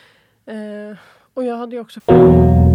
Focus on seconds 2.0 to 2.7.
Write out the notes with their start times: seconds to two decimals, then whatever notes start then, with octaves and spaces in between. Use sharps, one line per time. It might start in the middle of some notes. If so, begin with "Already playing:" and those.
2.08 E2 B2 F#3 A#3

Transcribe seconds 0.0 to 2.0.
Eh, och jag hade ju också